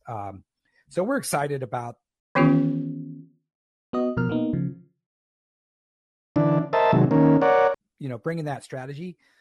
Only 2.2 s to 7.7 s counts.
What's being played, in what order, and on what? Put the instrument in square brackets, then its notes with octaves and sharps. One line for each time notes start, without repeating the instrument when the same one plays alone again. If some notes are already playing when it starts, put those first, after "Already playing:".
[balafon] D#3 E3 B3 C#4 F4 G4
[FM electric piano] B3 F#4 D#5
B2 F3 A#4 F6
A#3 B3 D#4
C#3 F3
[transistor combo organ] D3 E3 D4
A#4 C5 D#5 E5 A5
C3 D#3 F#3 G#3
D#3 A#3 C#4
A#4 C#5 D5 F#5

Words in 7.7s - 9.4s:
you know, bringing that strategy.